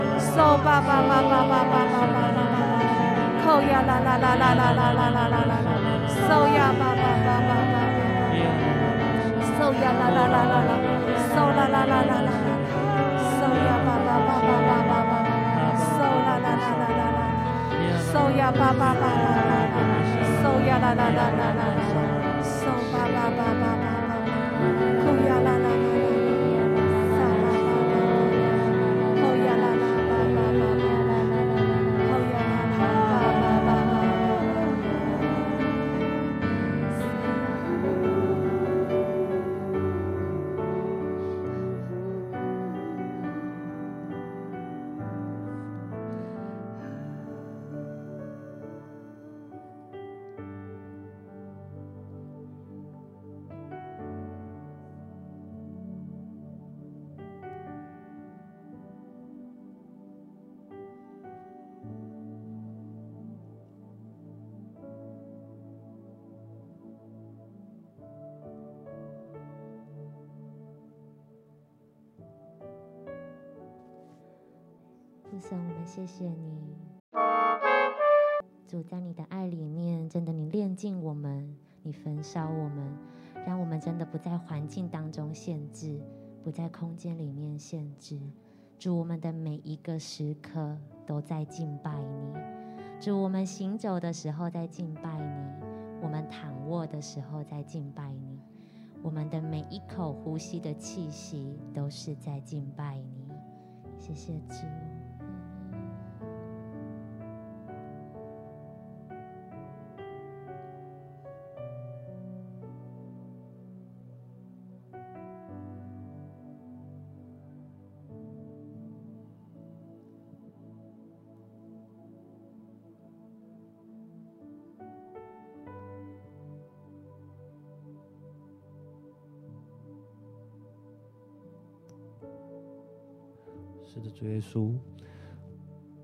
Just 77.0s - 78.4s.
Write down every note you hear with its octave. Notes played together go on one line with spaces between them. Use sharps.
G#3 A#3 D#4 A4 F5 C#6
A3 B3 G#4 C5 C#5
D5